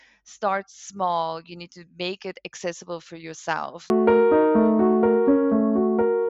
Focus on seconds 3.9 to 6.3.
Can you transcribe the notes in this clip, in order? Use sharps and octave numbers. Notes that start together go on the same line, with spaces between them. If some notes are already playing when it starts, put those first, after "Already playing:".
Already playing: A3 F#4
A#4
D#4
A3
F#4
A#4
C#4
A3
F#4
A#4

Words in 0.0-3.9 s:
start small. You need to make it accessible for yourself.